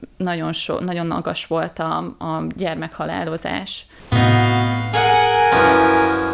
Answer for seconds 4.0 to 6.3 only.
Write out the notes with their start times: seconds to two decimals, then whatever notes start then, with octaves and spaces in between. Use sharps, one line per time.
4.12 A2 C3 B3 D#4 F#4 F5
4.94 G#4 A#4 F#5 G#5
5.52 F#2 F3 E4 B4